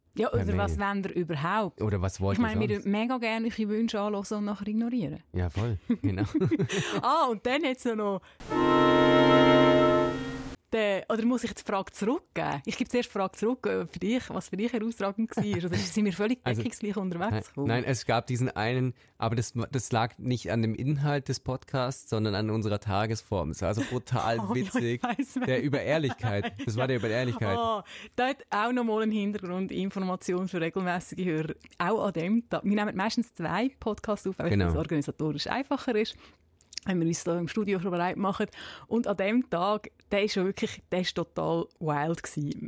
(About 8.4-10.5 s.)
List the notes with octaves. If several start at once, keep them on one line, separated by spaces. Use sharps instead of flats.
C#3 C4 D#4 F4 A4 A#4